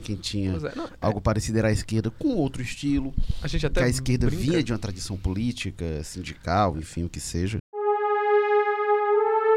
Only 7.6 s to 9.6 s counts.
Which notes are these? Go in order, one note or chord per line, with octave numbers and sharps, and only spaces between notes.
G#4
A4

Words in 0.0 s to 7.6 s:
Quem tinha é, não, algo parecido era a esquerda com outro estilo, a gente que até a esquerda brinca, vinha de uma tradição política, sindical, enfim, o que seja.